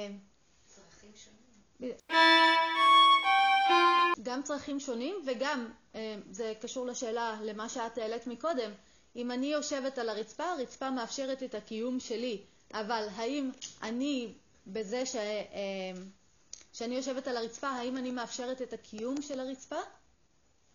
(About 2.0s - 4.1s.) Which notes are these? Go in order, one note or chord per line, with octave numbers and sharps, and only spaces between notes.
E4 A6
C#6
G5
F4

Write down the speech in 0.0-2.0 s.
צרכים שונים.